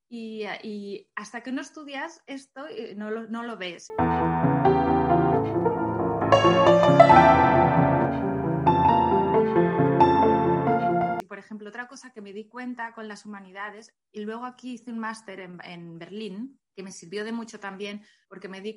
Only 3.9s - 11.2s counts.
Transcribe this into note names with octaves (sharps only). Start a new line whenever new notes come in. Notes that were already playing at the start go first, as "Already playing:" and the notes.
Already playing: A4
E2
E3
C#3
E2 G4
E2
E3 F4
A1 A4
F3
A#4
A2
A1
A1
C#5
F3
F3 D5
C#3 D5
E5
E2 A5
G5
F1
F3
C#3
A#3
G3
E3
F2 A5
A5
A#3 A#5
G3
A3
F3
C#3
F2 A5
A3
F3
A#3 F5
F3
F5